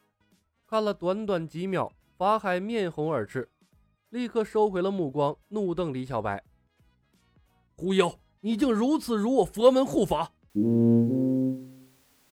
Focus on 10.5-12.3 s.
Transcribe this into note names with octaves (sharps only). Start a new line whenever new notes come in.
G#2
A#2
C3